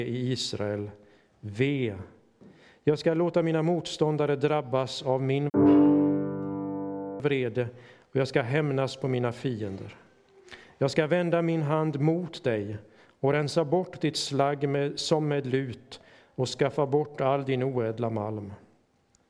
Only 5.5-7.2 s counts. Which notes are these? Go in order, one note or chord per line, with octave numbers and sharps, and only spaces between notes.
G2 D3 G3